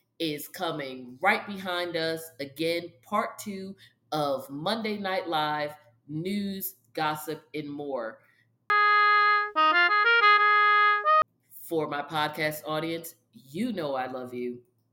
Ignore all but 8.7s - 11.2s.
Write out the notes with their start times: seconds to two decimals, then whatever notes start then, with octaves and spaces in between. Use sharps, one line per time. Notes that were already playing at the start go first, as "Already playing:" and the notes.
Already playing: G#4
9.56 D#4
9.73 F4
9.89 G#4
10.05 A#4
10.21 G#4
10.38 G#4
11.05 D#5